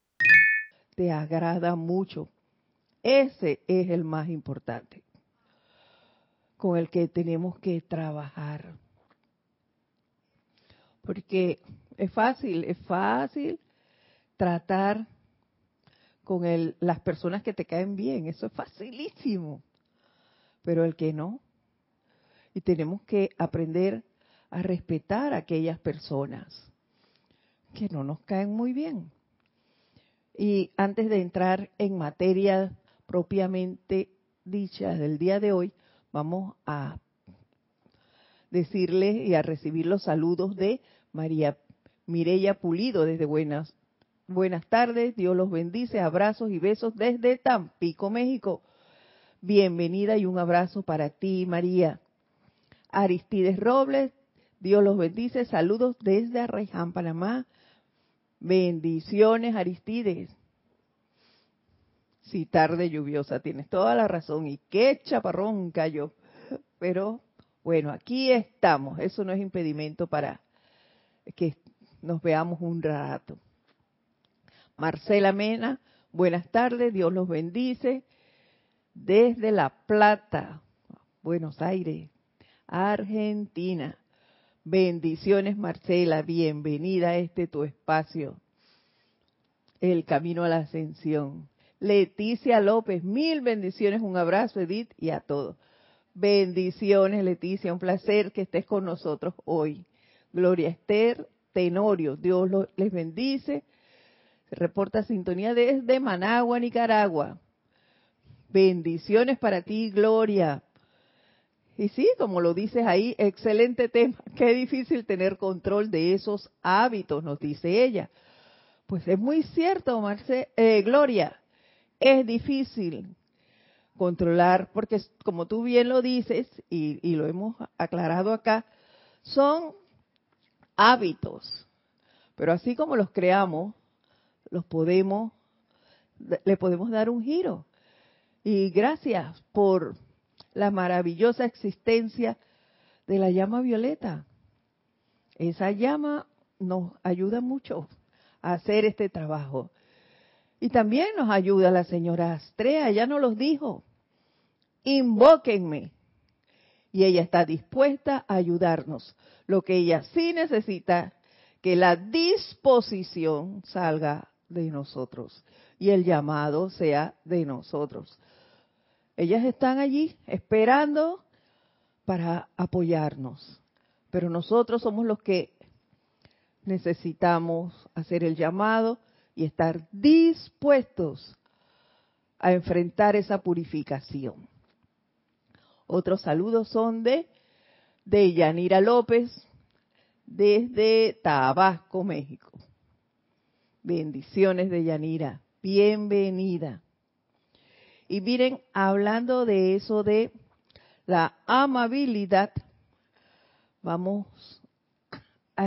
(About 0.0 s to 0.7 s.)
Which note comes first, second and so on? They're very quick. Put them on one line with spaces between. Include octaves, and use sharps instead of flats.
A#6 D#7 A6 C#7